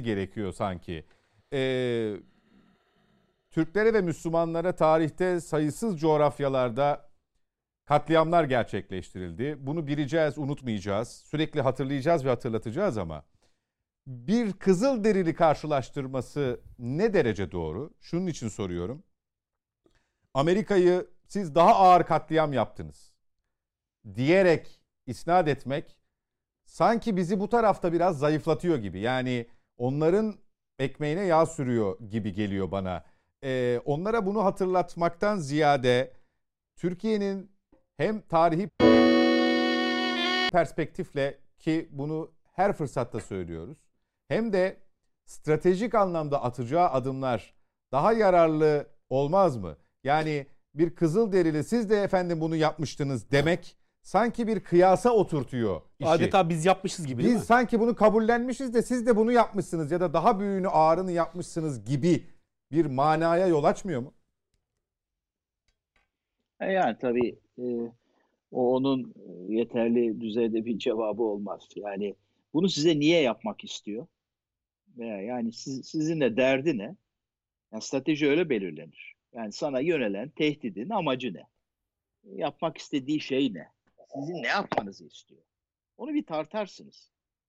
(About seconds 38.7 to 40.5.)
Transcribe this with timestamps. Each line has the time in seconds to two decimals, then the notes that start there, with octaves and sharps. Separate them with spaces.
38.80 B3 E4 F#4 A4 C#5
40.16 F4
40.25 F#4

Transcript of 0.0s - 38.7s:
gerekiyor sanki. E, Türklere ve Müslümanlara tarihte sayısız coğrafyalarda katliamlar gerçekleştirildi. Bunu bileceğiz, unutmayacağız. Sürekli hatırlayacağız ve hatırlatacağız ama bir Kızılderili karşılaştırması ne derece doğru? Şunun için soruyorum. Amerika'yı siz daha ağır katliam yaptınız diyerek isnat etmek sanki bizi bu tarafta biraz zayıflatıyor gibi. Yani onların ekmeğine yağ sürüyor gibi geliyor bana. Ee, onlara bunu hatırlatmaktan ziyade Türkiye'nin hem tarihi